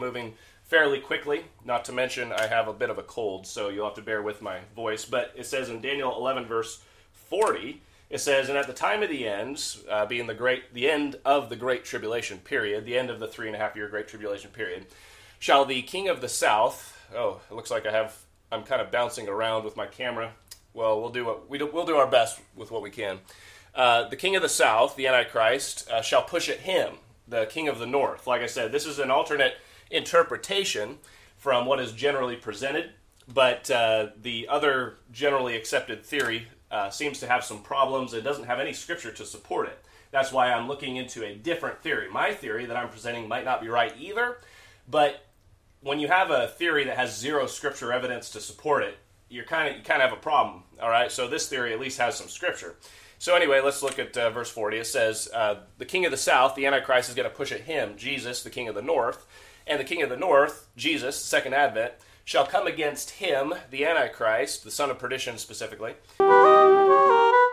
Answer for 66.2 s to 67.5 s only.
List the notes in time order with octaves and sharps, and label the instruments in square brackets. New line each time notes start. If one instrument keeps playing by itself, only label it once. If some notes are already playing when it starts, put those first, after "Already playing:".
Already playing: [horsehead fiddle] G4
[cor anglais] B4
D#5
C#5
A#4
B4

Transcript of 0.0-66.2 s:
moving fairly quickly. Not to mention, I have a bit of a cold, so you'll have to bear with my voice. But it says in Daniel 11, verse 40, it says, "And at the time of the ends, uh, being the great, the end of the great tribulation period, the end of the three and a half year great tribulation period, shall the king of the south." Oh, it looks like I have. I'm kind of bouncing around with my camera. Well, we'll do what we do, we'll do our best with what we can. Uh, the king of the south, the Antichrist, uh, shall push at him, the king of the north. Like I said, this is an alternate interpretation from what is generally presented, but uh, the other generally accepted theory uh, seems to have some problems. It doesn't have any scripture to support it. That's why I'm looking into a different theory. My theory that I'm presenting might not be right either, but when you have a theory that has zero scripture evidence to support it, you're kind of you kind of have a problem. All right, so this theory at least has some scripture. So anyway, let's look at uh, verse 40. It says, uh, "The king of the south, the Antichrist, is going to push at him, Jesus, the king of the north, and the king of the north, Jesus, second advent, shall come against him, the Antichrist, the son of perdition specifically,